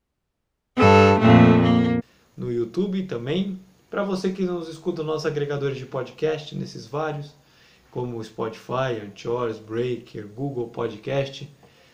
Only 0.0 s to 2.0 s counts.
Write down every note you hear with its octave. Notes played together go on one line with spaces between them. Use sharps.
G2 A4
F2 A#2 A3
A#3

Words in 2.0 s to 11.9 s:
no YouTube também. Para você que nos escuta nossos agregadores de podcast, nesses vários, como Spotify, Anchor, Breaker, Google Podcast.